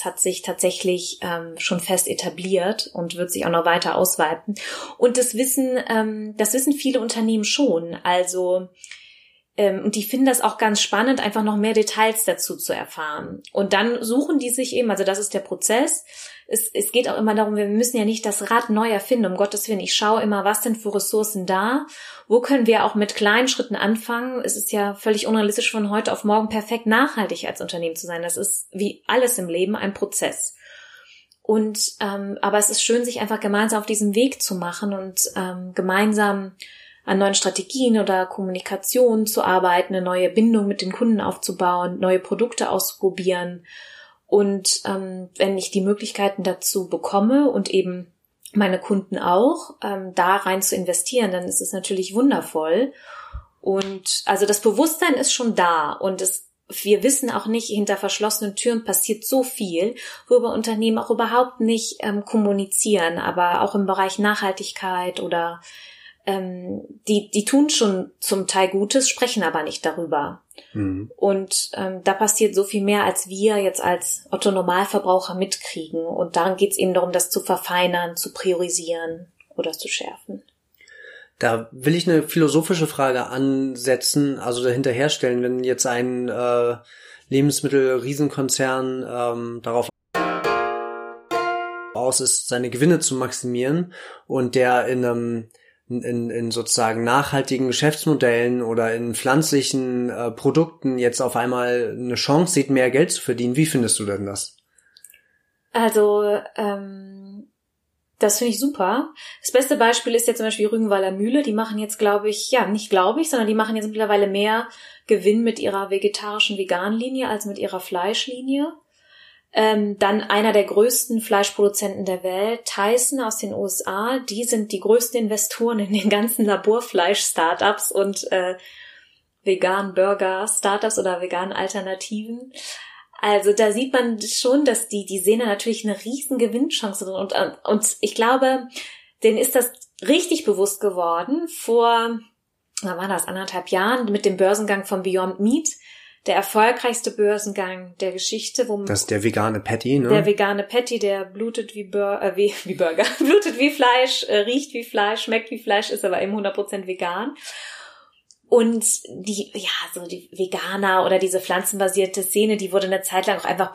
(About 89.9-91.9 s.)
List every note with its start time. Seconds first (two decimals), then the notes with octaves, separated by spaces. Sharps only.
90.14 F3 G3 A#3 D#4 E4
90.44 A#3 F4 G#4 A#4 D5
91.31 F4 A#4 F5